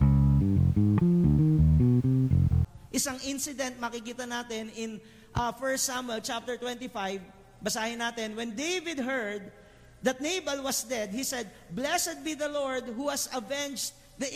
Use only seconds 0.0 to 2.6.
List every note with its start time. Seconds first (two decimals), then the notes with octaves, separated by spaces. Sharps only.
0.01 C#2
0.41 G2
0.56 F1
0.76 G#2
1.01 F3
1.24 D2
1.39 D#3
1.59 D#2
1.80 B2
2.04 C3
2.31 F1
2.51 E1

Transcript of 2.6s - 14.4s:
Isang incident makikita natin in uh, 1 Samuel chapter 25, basahin natin, when David heard that Nabal was dead, he said, Blessed be the Lord who has avenged the